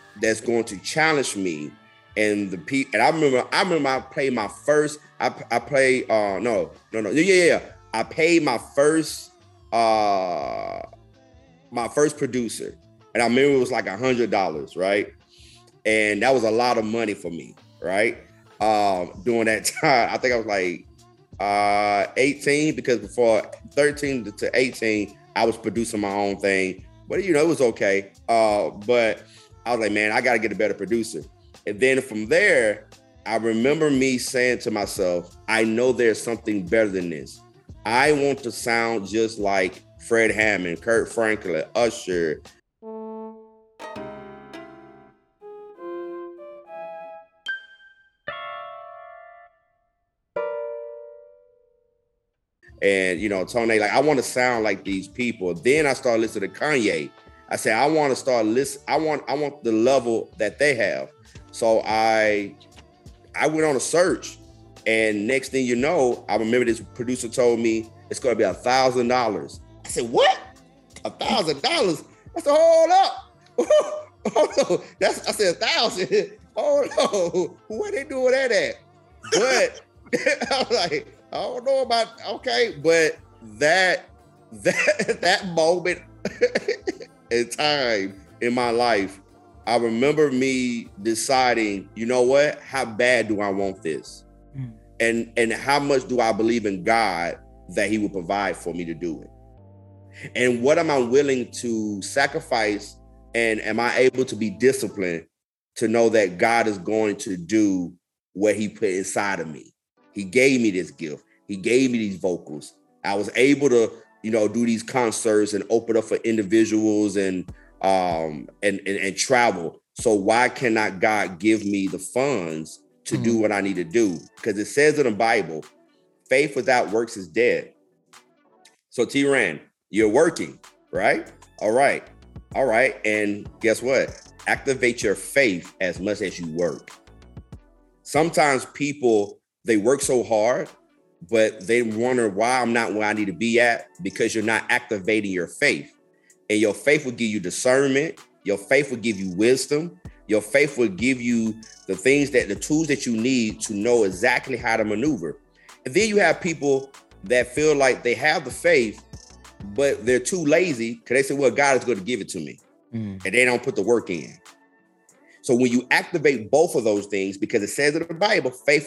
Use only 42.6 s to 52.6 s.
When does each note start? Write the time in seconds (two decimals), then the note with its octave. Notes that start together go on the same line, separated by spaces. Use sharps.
42.83 A3
43.80 C3 A3 D#5
43.96 C#2 C3 D#4
44.53 E4 F4
45.41 G#4
45.76 F4 C5
46.38 D5
46.67 E5 G#5
47.46 G6 G7
48.28 D5 E5 F5 C#6
50.36 A#4 B4 D5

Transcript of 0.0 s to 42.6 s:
that's going to challenge me. And the pe and I remember I remember I played my first I I played uh no no no yeah yeah yeah. I paid my first uh my first producer. And I remember it was like a hundred dollars right? And that was a lot of money for me right? Um during that time I think I was like uh 18 because before 13 to 18 I was producing my own thing, but you know, it was okay. Uh, but I was like, man, I got to get a better producer. And then from there, I remember me saying to myself, I know there's something better than this. I want to sound just like Fred Hammond, Kirk Franklin, Usher,